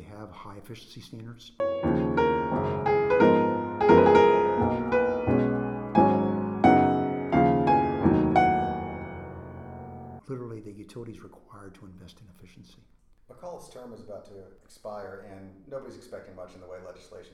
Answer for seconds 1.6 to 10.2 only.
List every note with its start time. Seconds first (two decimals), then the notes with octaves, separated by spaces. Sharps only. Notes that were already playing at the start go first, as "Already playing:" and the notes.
Already playing: C#5
1.83 D#2 C#3 F3
2.17 A#4
2.51 G#1 F#2 C#3
2.86 G#4
3.10 B4
3.20 G#2 F3 G#3 B3 D#4 A#4
3.81 G#4
3.89 F#1 F#2 F3 G#3 B3 A#4
3.97 B4
4.06 G#4
4.15 A#4
4.57 B1 B2 A#3
4.92 B4
5.27 B1 B2 G#3 C#4
5.95 G#1 G#2 F#3 C#4 G#5
6.64 F#2 C#3 F#3 B3 D#4 F#5
7.32 D#2 C#3 F3 F5
7.67 G#5
8.01 F1 D#2 D#3 F#3
8.36 F#5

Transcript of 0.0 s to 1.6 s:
have high efficiency standards.